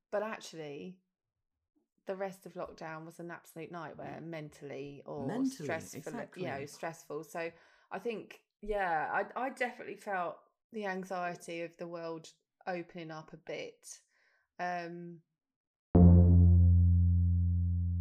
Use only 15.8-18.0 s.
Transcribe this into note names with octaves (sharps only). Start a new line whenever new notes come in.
F2